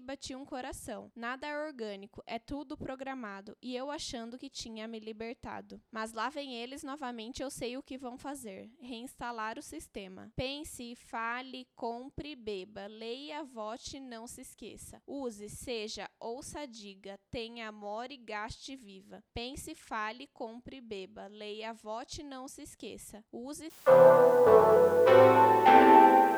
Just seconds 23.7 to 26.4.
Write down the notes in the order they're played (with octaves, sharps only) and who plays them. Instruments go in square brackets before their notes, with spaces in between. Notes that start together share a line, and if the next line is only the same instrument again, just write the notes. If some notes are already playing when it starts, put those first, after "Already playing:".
[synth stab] C3 E3 B3 D4 [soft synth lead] C5
[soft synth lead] C5
B4
[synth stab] F#2 E3 A3 [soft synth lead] A4
[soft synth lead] B4
[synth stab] A2 G3 C4 F#4 A4 [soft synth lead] C5
[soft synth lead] A5
[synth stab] E2 C3 E3 A3 C4 [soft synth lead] G5
[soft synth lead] A5
G5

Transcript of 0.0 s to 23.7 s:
batia um coração. Nada é orgânico, é tudo programado. E eu achando que tinha me libertado. Mas lá vem eles novamente, eu sei o que vão fazer: reinstalar o sistema. Pense, fale, compre, beba. Leia, vote, não se esqueça. Use, seja, ouça, diga. Tenha amor e gaste viva. Pense, fale, compre, beba. Leia, vote, não se esqueça. Use,